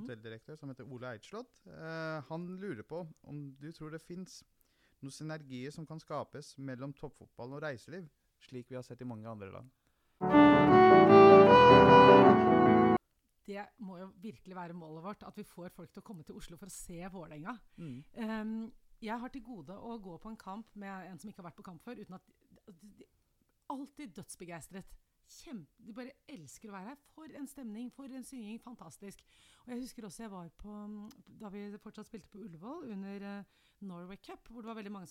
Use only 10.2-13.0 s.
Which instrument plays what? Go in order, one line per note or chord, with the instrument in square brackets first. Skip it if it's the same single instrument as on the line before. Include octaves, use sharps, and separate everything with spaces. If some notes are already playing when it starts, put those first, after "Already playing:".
Already playing: [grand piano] D2 D3 F#3
[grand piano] E1 [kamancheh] D4
[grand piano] D2 D3 F#3
[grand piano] A2 [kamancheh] F#4
[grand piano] E3 G3 D4
[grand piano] A2 [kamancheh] G4
[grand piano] E3 G3 D4
[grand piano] E1 [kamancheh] B4
[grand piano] E2 C3 G3 D4
[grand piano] E1 [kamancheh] B4
[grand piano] E2 C3 G3 D4
[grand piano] A2 [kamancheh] F#4
[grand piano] E3 B3
A2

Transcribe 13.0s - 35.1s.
Det må jo virkelig være målet vårt, at vi får folk til å komme til Oslo for å se Vålerenga. Mm. Um, jeg har til gode å gå på en kamp med en som ikke har vært på kamp før, uten at de, de, Alltid dødsbegeistret. Kjempe, de bare elsker å være her. For en stemning, for en synging. Fantastisk. Og jeg husker også jeg var på Da vi fortsatt spilte på Ullevål under uh, Norway Cup, hvor det var veldig mange